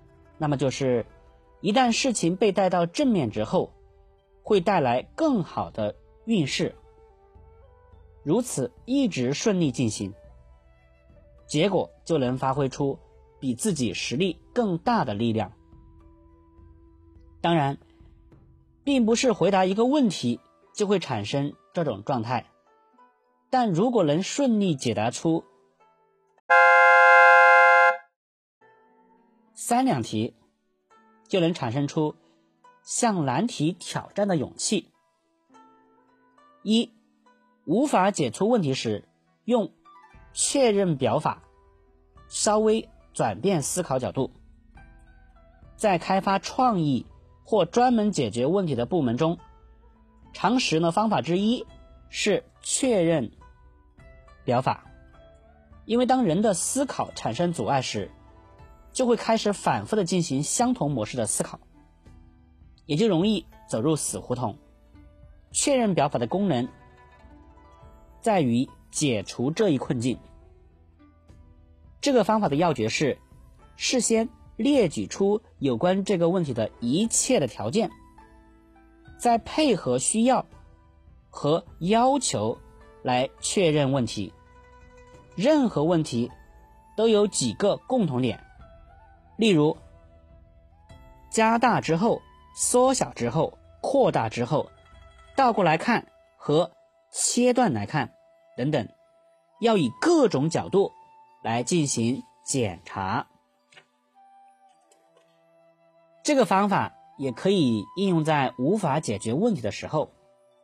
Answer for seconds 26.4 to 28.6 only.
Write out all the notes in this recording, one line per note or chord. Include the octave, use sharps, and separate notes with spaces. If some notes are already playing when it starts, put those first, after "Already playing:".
C5 F5 G#5